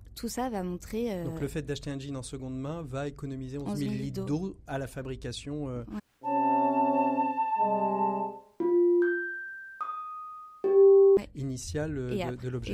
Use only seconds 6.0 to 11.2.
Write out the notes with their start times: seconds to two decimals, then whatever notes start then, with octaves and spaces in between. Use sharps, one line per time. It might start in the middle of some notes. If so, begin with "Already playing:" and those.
6.23 C3 C4 C#4 A5
7.58 C3 G3 G#3
8.60 F4
9.02 G6
9.81 D#6
10.64 G4